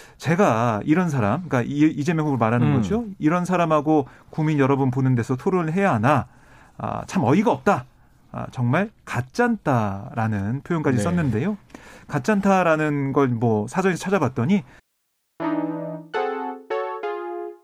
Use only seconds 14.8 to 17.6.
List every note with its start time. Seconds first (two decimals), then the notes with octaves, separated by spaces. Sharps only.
15.40 E3 D4 D#4
16.14 C4 F#4 G#4 A4 F#5
16.70 F#4 A4 C#5
17.03 F4 G#4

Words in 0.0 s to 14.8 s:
제가 이런 사람, 그러니까 이재명 후보를 말하는 음. 거죠. 이런 사람하고 국민 여러분 보는 데서 토론을 해야 하나, 아, 참 어이가 없다. 아, 정말 가짠다라는 표현까지 네. 썼는데요. 가짠다라는 걸 뭐 사전에서 찾아봤더니